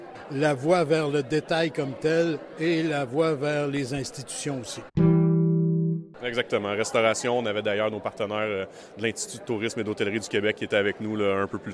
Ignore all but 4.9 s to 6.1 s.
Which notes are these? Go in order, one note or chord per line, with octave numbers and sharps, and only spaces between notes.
E3 G3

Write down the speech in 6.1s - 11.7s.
Exactement. Restauration, on avait d'ailleurs nos partenaires euh, de l'Institut de tourisme et d'hôtellerie du Québec qui étaient avec nous un peu plus